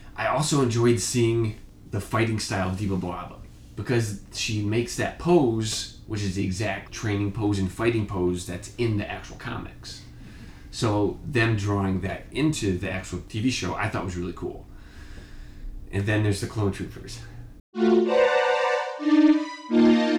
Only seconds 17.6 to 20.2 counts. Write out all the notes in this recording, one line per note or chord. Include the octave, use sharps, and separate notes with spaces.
A3 F4 F#4
B4 C5 D5 F#5 A5 A#5
D4 D#4 D5
B5
A#3 D#4 F4 D#5 A5